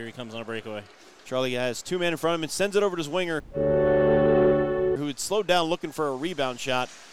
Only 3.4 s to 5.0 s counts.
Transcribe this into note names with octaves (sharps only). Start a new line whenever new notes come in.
D2 F#4 G4 A4 C#5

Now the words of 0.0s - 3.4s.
He comes on a breakaway. Charlie has two men in front of him and sends it over to his winger,